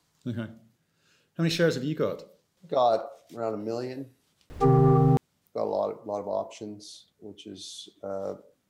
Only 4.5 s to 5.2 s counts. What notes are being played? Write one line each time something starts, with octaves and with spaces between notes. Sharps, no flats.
C3 D#3 C4 G4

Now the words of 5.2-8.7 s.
Got a lot, of, lot of options, which is uh,